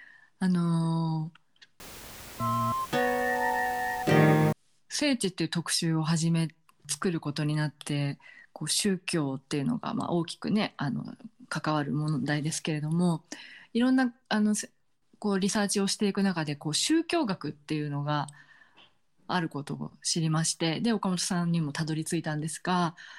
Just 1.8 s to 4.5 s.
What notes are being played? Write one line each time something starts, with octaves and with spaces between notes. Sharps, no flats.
A#2 E5 C6
B3 C#5 F#5 A5 A#5
A2 D#3 F3 G3 D4 G4 D#5